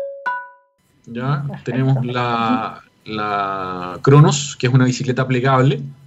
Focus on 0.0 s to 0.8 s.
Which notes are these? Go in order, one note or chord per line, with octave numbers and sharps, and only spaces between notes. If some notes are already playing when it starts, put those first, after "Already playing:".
Already playing: C#5
B5 F#6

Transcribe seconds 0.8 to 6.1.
¿ya? Tenemos la, la Cronos, que es una bicicleta plegable,